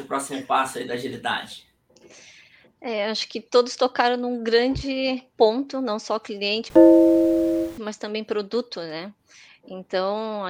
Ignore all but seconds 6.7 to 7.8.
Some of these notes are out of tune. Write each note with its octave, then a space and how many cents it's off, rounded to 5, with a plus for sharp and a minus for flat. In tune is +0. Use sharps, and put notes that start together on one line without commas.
E4 +10 C5 +0 D#5 +0